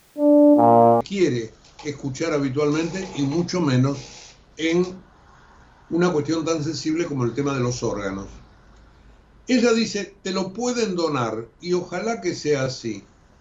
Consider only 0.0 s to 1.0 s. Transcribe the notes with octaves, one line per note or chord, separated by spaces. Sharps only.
D4
A#2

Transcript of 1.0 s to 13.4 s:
quiere escuchar habitualmente y mucho menos en una cuestión tan sensible como el tema de los órganos. Ella dice, te lo pueden donar y ojalá que sea así,